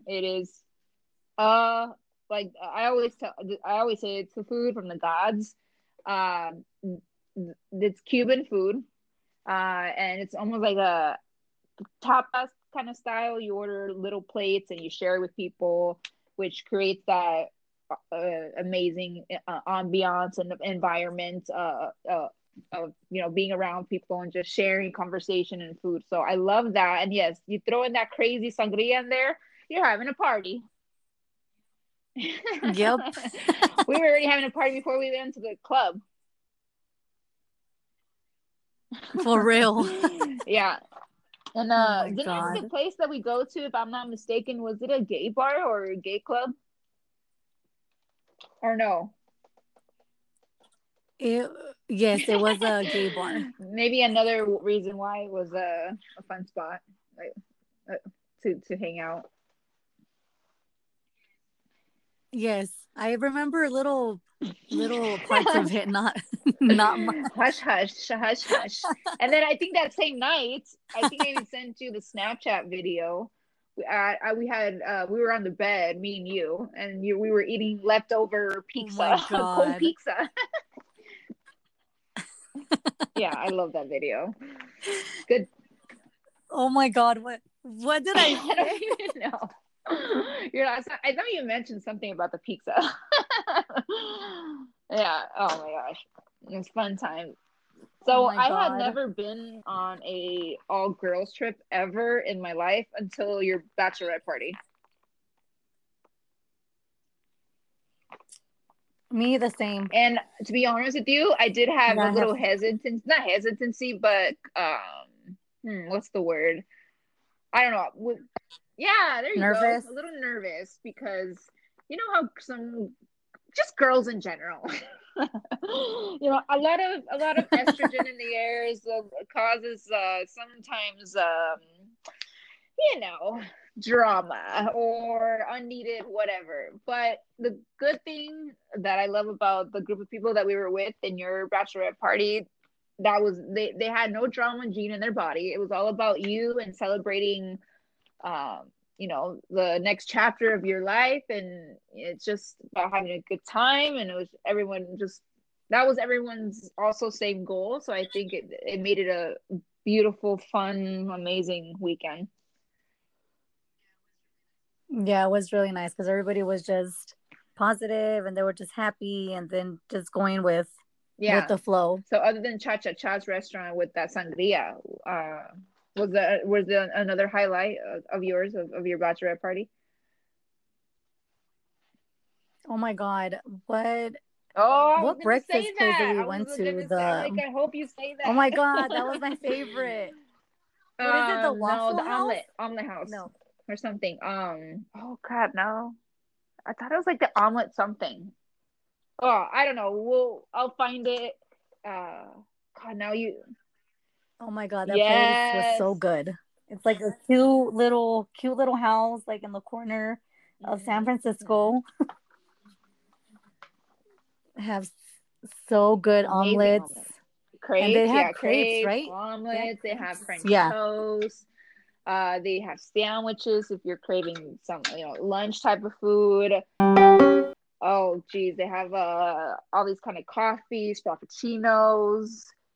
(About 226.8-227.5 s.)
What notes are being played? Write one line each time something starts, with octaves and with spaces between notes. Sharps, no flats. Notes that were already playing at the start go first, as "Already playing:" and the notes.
Already playing: G3
G4
C#4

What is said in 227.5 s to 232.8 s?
Oh, geez, they have uh all these kind of coffees, frappuccinos,